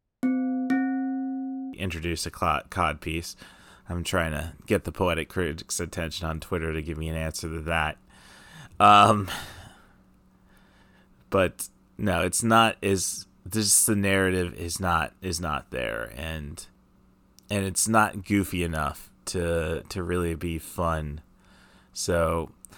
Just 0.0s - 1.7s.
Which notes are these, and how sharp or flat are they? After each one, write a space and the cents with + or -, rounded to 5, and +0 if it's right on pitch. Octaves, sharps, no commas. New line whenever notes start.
C4 -30
C4 +25